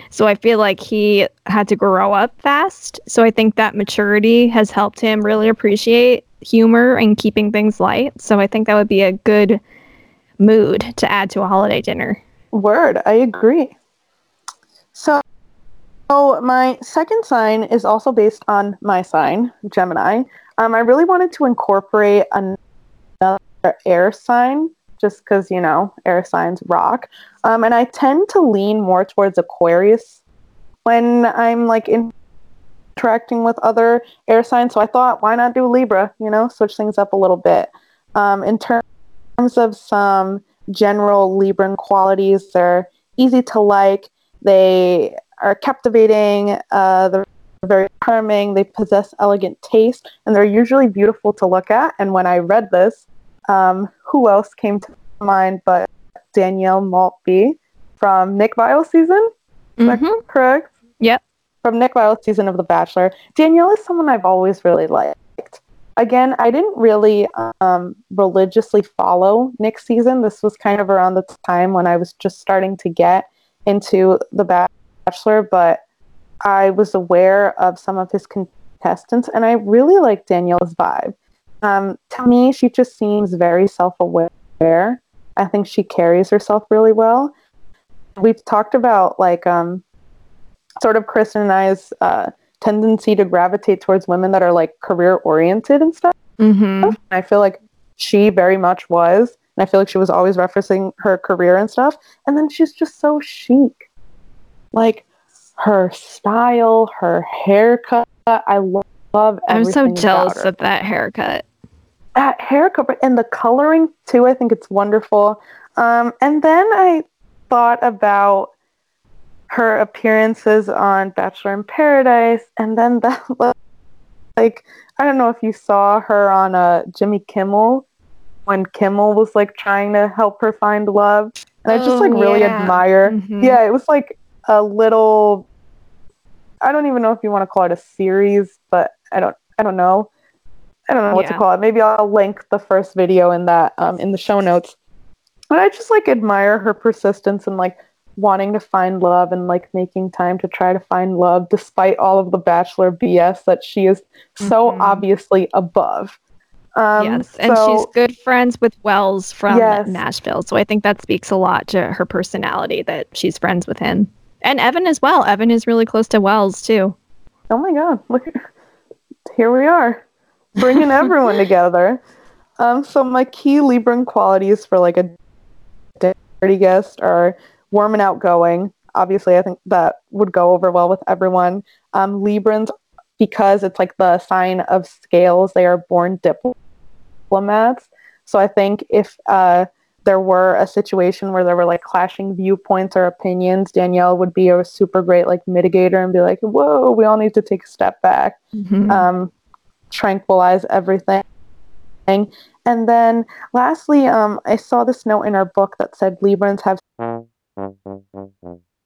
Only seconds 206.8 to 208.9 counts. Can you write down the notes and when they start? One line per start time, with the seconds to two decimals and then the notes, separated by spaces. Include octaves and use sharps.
206.99 A#2
207.57 G2
207.86 G2
208.14 G2
208.43 F2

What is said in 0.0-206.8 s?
So I feel like he had to grow up fast. So I think that maturity has helped him really appreciate humor and keeping things light. So I think that would be a good mood to add to a holiday dinner. Word, I agree. So, so my second sign is also based on my sign, Gemini. Um, I really wanted to incorporate another air sign just because, you know, air signs rock. Um, and I tend to lean more towards Aquarius when I'm like in- interacting with other air signs. So I thought, why not do Libra, you know, switch things up a little bit. Um, in terms of some general Libran qualities. They're easy to like. They are captivating. Uh, they're very charming. They possess elegant taste, and they're usually beautiful to look at. And when I read this, um, who else came to mind but Danielle Maltby from Nick Viall season? Is that Mhm. correct? Yep. From Nick Viall season of The Bachelor. Danielle is someone I've always really liked. Again, I didn't really um, religiously follow Nick's season. This was kind of around the time when I was just starting to get into The Bachelor, but I was aware of some of his contestants, and I really like Danielle's vibe. Um, to me, she just seems very self-aware. I think she carries herself really well. We've talked about like um, sort of Kristen and I's uh, tendency to gravitate towards women that are like career oriented and stuff. Mhm. I feel like she very much was. And I feel like she was always referencing her career and stuff. And then she's just so chic. Like her style, her haircut. I lo- love I'm so jealous of that haircut. that haircut and the coloring too. I think it's wonderful. Um, and then I thought about her appearances on Bachelor in Paradise, and then that like I don't know if you saw her on uh, Jimmy Kimmel when Kimmel was like trying to help her find love, and I just Oh, like really yeah. admire. Mhm. Yeah, it was like a little. I don't even know if you want to call it a series, but I don't. I don't know. I don't know what to call it. Maybe I'll link the first video in that um, in the show notes. But I just like admire her persistence and like wanting to find love and like making time to try to find love despite all of the bachelor BS that she is so Mhm. obviously above. Um, yes, and so- she's good friends with Wells from Yes. Nashville, so I think that speaks a lot to her personality that she's friends with him, and Evan as well. Evan is really close to Wells too. Oh my god, look here we are. Bringing everyone together. Um, so my key Libran qualities for like a party guest are warm and outgoing. Obviously, I think that would go over well with everyone. Um, Librans, because it's like the sign of scales, they are born diplomats. So I think if uh, there were a situation where there were like clashing viewpoints or opinions, Danielle would be a super great like mitigator and be like, "Whoa, we all need to take a step back, Mhm. um, tranquilize everything." And then lastly, um, I saw this note in our book that said Librans have